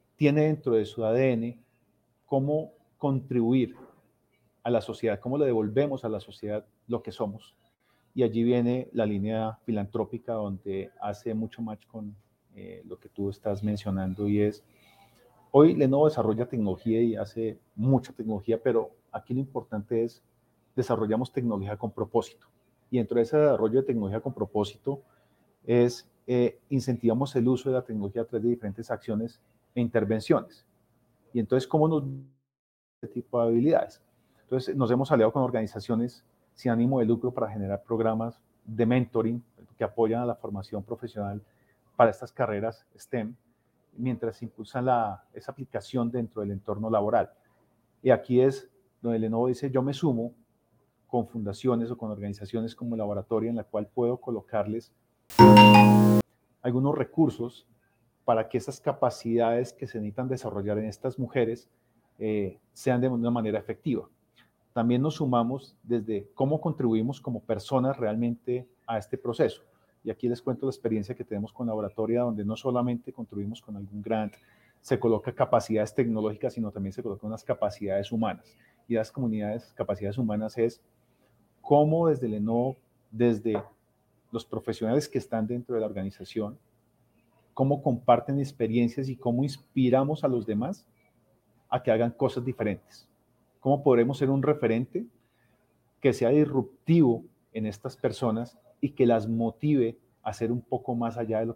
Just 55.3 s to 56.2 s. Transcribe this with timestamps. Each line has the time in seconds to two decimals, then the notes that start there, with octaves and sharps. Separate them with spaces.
55.39 A#2 G#3 C4 D#4 A#5
55.57 A#5
55.74 G#5